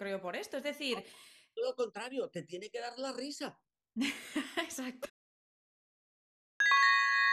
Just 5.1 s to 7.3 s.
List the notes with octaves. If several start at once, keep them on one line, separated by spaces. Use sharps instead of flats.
G#6
B6
C#6
G#6
A#6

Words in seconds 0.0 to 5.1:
creo, por esto. Es decir... todo lo contrario, te tiene que dar la risa. Exacto.